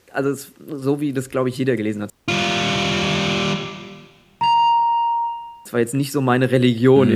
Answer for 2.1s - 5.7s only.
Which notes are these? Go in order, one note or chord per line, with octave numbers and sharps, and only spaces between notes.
G3 F4
A#5 F7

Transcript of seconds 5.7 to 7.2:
Es war jetzt nicht so meine Religion Mhm.